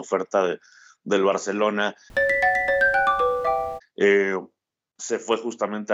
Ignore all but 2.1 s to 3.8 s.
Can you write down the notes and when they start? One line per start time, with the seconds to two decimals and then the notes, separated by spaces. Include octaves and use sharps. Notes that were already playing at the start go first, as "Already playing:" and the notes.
2.17 C#5 A6
2.29 B6
2.42 F#5 A6
2.55 B6
2.68 C#5 A6
2.81 G6
2.94 G5 F#6
3.07 D6
3.19 B4 D6
3.45 E5 G5 D6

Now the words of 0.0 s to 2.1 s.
oferta de, del Barcelona,